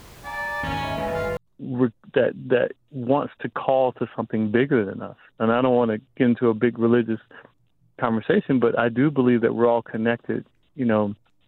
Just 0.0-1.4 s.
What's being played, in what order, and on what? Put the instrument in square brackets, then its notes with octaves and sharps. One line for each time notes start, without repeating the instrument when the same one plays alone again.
[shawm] D5 [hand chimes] F#5 A#5 [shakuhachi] G#5
[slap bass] G#1 D#2 [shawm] C#4
[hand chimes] D#5 E5 B5
[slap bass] C#2 F#2 A2 [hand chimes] B4
[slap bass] G1 [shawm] F4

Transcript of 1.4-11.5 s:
that that wants to call to something bigger than us. And I don't want to get into a big religious conversation, but I do believe that we're all connected, you know,